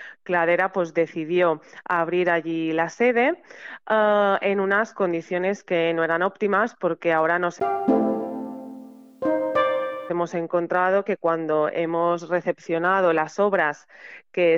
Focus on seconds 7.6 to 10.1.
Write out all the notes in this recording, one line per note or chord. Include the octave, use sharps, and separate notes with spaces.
G4 F5
A3 C4 D4 E4
D#4 C5
C5 D5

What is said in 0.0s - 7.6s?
Cladera, pues decidió abrir allí la sede uh, en unas condiciones que no eran óptimas porque ahora nos